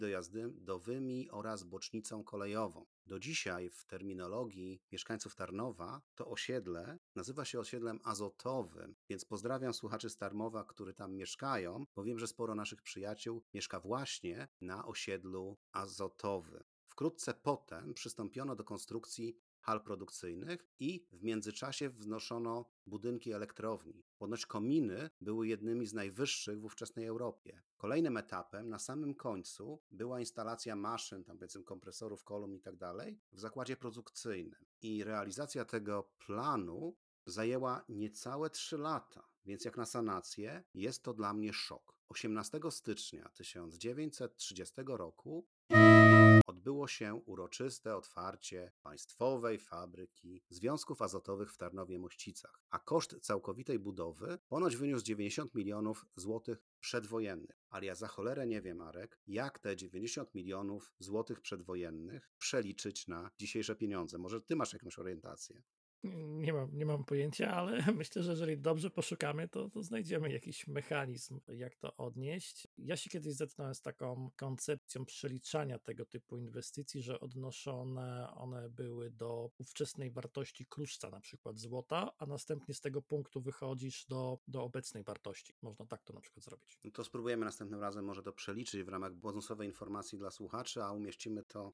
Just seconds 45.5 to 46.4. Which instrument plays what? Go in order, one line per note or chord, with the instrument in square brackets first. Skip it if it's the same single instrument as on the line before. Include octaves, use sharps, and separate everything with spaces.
[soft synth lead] A2 [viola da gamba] E4 [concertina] D#5